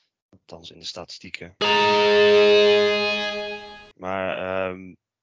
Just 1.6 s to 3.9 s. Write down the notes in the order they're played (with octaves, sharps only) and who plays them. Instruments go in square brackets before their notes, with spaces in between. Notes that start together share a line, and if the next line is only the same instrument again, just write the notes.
[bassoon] G#3 [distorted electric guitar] G#4 A#5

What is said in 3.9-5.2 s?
Maar ehm,